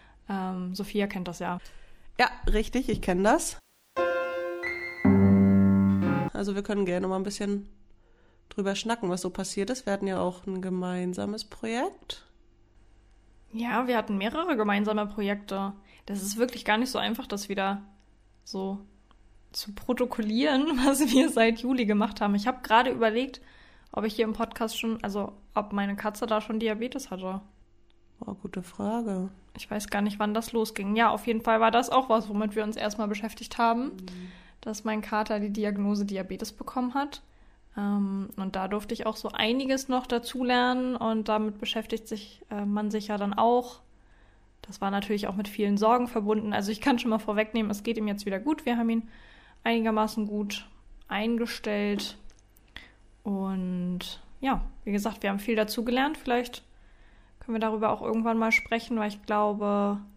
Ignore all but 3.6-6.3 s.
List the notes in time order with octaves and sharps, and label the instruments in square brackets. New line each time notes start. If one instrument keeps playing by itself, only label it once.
[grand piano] F4 C5
B6 C7
[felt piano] G2
[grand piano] C#3 F3